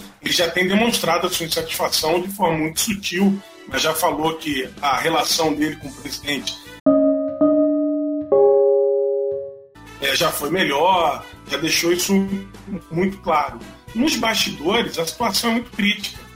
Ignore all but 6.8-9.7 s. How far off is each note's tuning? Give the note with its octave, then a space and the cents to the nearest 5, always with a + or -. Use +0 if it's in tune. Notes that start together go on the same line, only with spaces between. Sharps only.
C#4 +0 D#5 +0
D4 +0 D#5 +0
G#4 -35 C#5 +0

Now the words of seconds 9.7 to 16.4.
é, já foi melhor, já deixou isso muito claro. Nos bastidores, a situação é muito crítica.